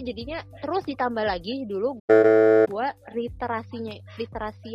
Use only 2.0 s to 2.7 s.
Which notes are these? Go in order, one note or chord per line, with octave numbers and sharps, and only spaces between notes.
A2
A2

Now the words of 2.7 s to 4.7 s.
gue literasinya literasi